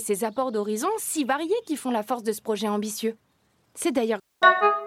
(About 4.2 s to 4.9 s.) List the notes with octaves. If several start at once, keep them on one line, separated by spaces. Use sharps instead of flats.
F#4 E5
G#4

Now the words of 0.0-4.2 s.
et ces apports d'horizon si variés qui font la force de ce projet ambitieux. C'est d'ailleurs